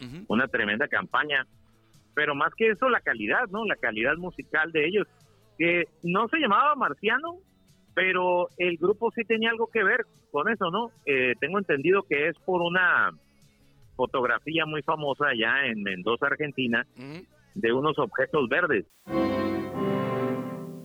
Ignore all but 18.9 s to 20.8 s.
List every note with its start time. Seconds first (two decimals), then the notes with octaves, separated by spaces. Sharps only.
19.09 G1 C#2 C4 E4 F#4 C5
19.73 B2 D3 E3 G3 C4